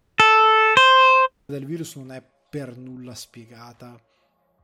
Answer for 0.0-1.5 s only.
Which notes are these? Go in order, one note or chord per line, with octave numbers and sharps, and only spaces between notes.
A4
C5